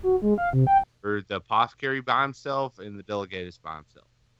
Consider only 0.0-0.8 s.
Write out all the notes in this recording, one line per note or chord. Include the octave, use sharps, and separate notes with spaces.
F#4
G#3
F5
C3
G5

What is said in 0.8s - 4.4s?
are the apothecary by himself and the delegatus by himself.